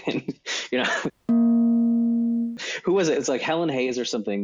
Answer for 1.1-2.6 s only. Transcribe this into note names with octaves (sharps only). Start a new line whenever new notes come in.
A#3